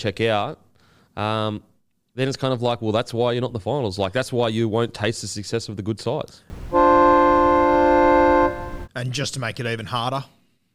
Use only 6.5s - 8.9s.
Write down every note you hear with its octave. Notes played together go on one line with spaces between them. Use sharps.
D4 F4 C5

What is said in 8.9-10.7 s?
And just to make it even harder,